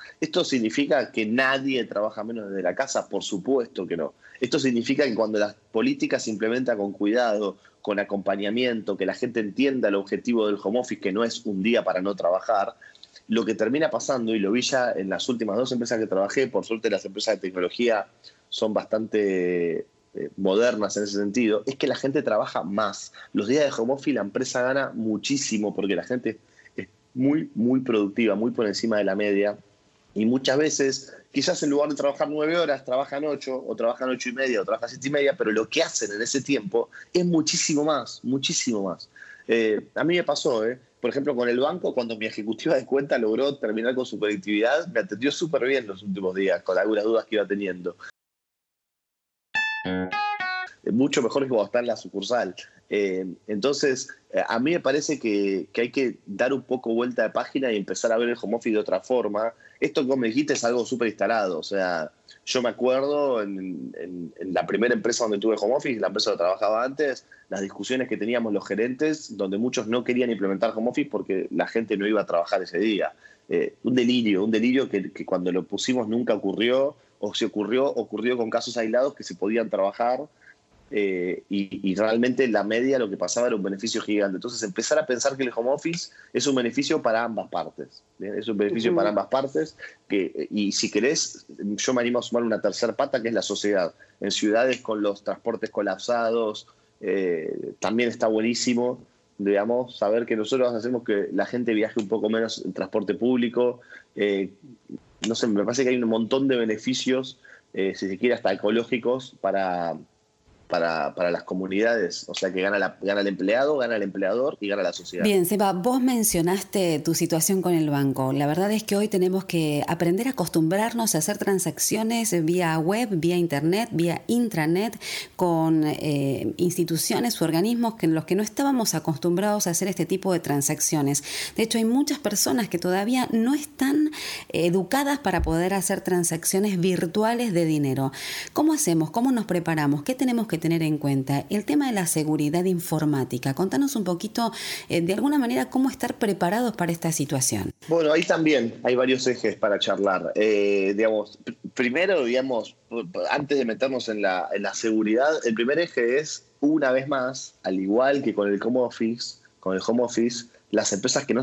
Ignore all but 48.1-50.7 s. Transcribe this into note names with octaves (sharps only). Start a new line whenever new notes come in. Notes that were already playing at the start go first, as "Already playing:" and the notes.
A5
F#2
G#4
F#4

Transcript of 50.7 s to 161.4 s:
Eh, mucho mejor que cuando está en la sucursal. Eh, entonces, a mí me parece que, hay que dar un poco vuelta de página y empezar a ver el home office de otra forma. Esto, como me dijiste, es algo súper instalado. O sea, yo me acuerdo en, la primera empresa donde tuve home office, la empresa donde trabajaba antes, las discusiones que teníamos los gerentes, donde muchos no querían implementar home office porque la gente no iba a trabajar ese día. Eh, un delirio, un delirio que, que, cuando lo pusimos nunca ocurrió, o si ocurrió, ocurrió con casos aislados que se podían trabajar eh, y, realmente la media lo que pasaba era un beneficio gigante. Entonces empezar a pensar que el home office es un beneficio para ambas partes. Es un beneficio para ambas partes. Que, y si querés, yo me animo a sumar una tercera pata que es la sociedad. En ciudades con los transportes colapsados, eh, también está buenísimo digamos, saber que nosotros hacemos que la gente viaje un poco menos en transporte público. Eh, no sé, me parece que hay un montón de beneficios, si se quiere, hasta ecológicos para, para, para, las comunidades. O sea que gana, gana el empleado, gana el empleador y gana la sociedad. Bien, Seba, vos mencionaste tu situación con el banco. La verdad es que hoy tenemos que aprender a acostumbrarnos a hacer transacciones vía web, vía internet, vía intranet, con eh, instituciones u organismos en los que no estábamos acostumbrados a hacer este tipo de transacciones. De hecho, hay muchas personas que todavía no están educadas para poder hacer transacciones virtuales de dinero. ¿Cómo hacemos? ¿Cómo nos preparamos? ¿Qué tenemos que tener en cuenta? El tema de la seguridad informática. Contanos un poquito, eh, de alguna manera, cómo estar preparados para esta situación. Bueno, ahí también hay varios ejes para charlar. Eh, digamos, primero, digamos, antes de meternos en la, en la seguridad, el primer eje es, una vez más, al igual que con el home office, con el home office, las empresas que no